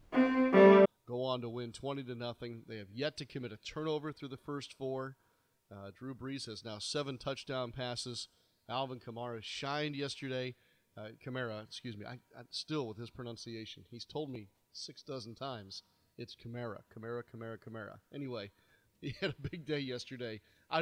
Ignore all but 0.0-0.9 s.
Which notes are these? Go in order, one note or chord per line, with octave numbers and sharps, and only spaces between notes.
C4
G3 A3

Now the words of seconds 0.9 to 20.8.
go on to win 20 to nothing. They have yet to commit a turnover through the first four. Uh, Drew Brees has now seven touchdown passes. Alvin Kamara shined yesterday. Uh, Kamara, excuse me. I, I, still with his pronunciation. He's told me six dozen times it's Kamara, Kamara, Kamara, Kamara. Anyway, he had a big day yesterday. I